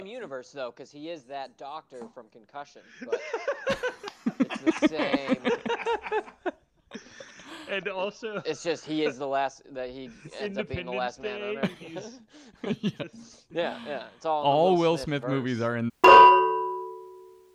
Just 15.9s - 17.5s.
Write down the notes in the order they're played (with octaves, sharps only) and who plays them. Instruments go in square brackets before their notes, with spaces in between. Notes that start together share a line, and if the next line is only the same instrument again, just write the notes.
[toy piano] F#4 A4 C#5 B5